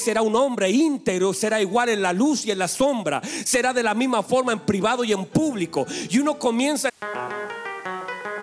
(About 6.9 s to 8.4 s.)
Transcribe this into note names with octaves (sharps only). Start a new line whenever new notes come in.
G#3
B2
G#3
A#4
G4
F#3
B4
G#3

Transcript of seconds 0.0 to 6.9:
será un hombre íntegro, será igual en la luz y en la sombra, será de la misma forma en privado y en público. Y uno comienza